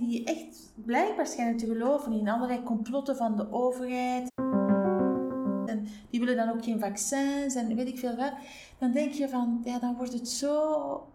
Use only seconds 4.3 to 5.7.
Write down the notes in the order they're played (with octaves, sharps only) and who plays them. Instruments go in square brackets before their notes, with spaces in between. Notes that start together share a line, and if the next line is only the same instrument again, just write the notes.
[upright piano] C4
G3
G3
F#4
C4
C4
C4
G3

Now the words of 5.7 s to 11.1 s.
En die willen dan ook geen vaccins en weet ik veel wat. Dan denk je van, ja, dan wordt het zo